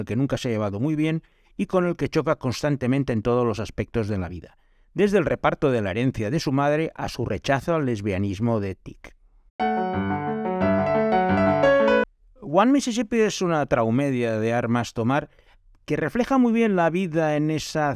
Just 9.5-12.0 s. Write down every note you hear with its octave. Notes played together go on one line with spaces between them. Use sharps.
A3 F#5
F#3
G2
D3
A3
F#3
G2 E5
D3
E5
A3
F#3 F#5
G2
E5
D3
C#4 C#5
A3
B4